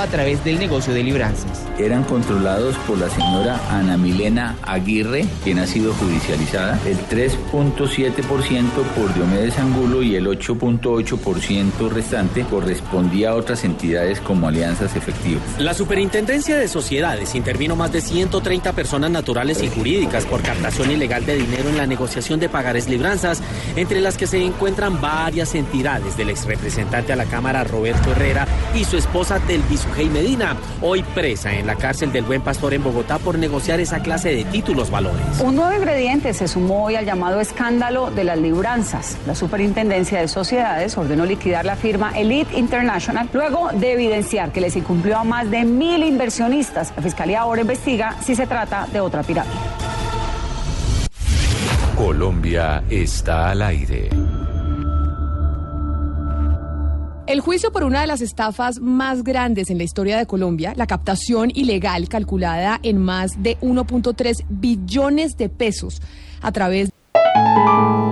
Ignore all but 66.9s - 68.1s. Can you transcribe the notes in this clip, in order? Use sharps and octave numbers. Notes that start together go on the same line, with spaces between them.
E5
F#5
A2 G#5
A5
G#3 B5
D6
A2